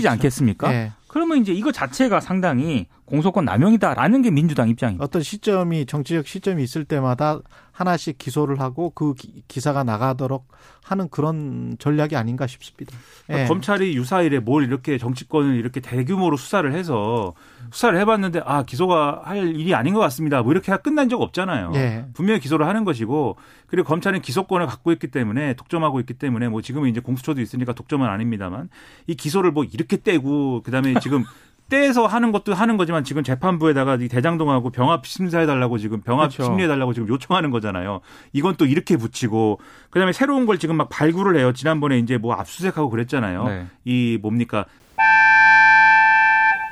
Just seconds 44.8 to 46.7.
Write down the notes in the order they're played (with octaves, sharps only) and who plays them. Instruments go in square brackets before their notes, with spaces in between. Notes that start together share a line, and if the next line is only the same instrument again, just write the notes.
[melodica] G5 A5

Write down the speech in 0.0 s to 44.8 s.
그렇죠. 않겠습니까? 예. 그러면 이제 이거 자체가 상당히 공소권 남용이다라는 게 민주당 입장입니다. 어떤 시점이 정치적 시점이 있을 때마다 하나씩 기소를 하고 그 기- 기사가 나가도록 하는 그런 전략이 아닌가 싶습니다. 그러니까 예. 검찰이 유사일에 뭘 이렇게 정치권을 이렇게 대규모로 수사를 해서 수사를 해봤는데 아 기소가 할 일이 아닌 것 같습니다. 뭐 이렇게 끝난 적 없잖아요. 예. 분명히 기소를 하는 것이고 그리고 검찰은 기소권을 갖고 있기 때문에 독점하고 있기 때문에 뭐 지금은 이제 공수처도 있으니까 독점은 아닙니다만 이 기소를 뭐 이렇게 떼고 그다음에 지금 떼서 하는 것도 하는 거지만 지금 재판부에다가 이 대장동하고 병합 심사해 달라고 지금 병합 그렇죠. 심리해 달라고 지금 요청하는 거잖아요. 이건 또 이렇게 붙이고 그다음에 새로운 걸 지금 막 발굴을 해요. 지난번에 이제 뭐 압수수색하고 그랬잖아요. 네. 이 뭡니까